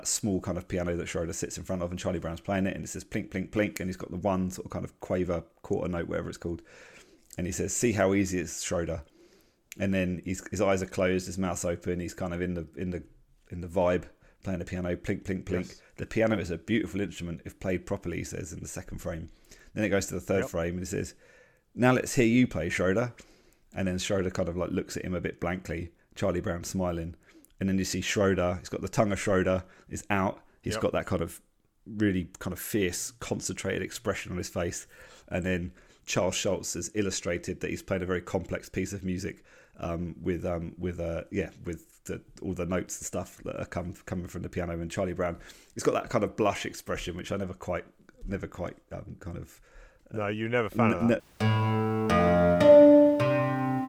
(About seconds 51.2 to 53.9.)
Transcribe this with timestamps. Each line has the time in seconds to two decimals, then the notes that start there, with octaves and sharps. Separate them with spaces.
51.40 A2
52.10 F2
52.60 D4
53.20 C3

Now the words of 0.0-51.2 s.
that small kind of piano that Schroeder sits in front of and Charlie Brown's playing it and it says plink plink plink and he's got the one sort of kind of quaver quarter note whatever it's called and he says see how easy it's Schroeder and then he's, his eyes are closed, his mouth's open. He's kind of in the in the in the vibe, playing the piano, plink plink plink. Yes. The piano is a beautiful instrument if played properly. He says in the second frame. Then it goes to the third Yep. frame and he says, "Now let's hear you play, Schroeder." And then Schroeder kind of like looks at him a bit blankly. Charlie Brown smiling, and then you see Schroeder. He's got the tongue of Schroeder is out. He's Yep. got that kind of really kind of fierce, concentrated expression on his face, and then Charles Schulz has illustrated that he's played a very complex piece of music um, with um, with uh, yeah with the, all the notes and stuff that are come, coming from the piano. And Charlie Brown, he's got that kind of blush expression, which I never quite never quite um, kind of No, you're never a fan of N-